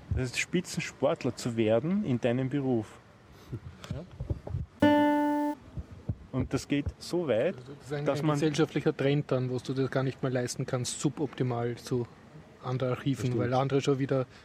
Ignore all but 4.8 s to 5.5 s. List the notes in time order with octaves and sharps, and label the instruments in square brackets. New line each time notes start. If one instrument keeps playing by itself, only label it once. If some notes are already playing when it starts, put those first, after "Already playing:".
[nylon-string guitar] D4